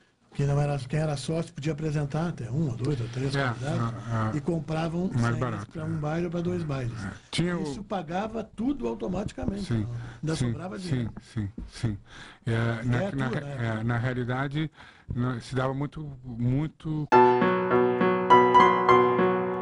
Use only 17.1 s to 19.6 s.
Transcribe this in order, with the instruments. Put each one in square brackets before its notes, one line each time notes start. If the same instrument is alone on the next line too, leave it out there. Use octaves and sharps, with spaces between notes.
[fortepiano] B2 A5
F#3
B2
F#3
B2 B5
B5
F#3 C6
B2 C6
F#3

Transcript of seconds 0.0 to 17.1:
Que não era, quem era sócio podia apresentar até um, ou dois, ou três É, convidados a- a- e compravam mais senhas barato, para um baile ou para dois bailes. Tinha o- Isso pagava tudo automaticamente. Sim, não. Ainda sim, sobrava sim, dinheiro. sim, sim. É, na, É, na, né? é, na realidade, se dava muito, muito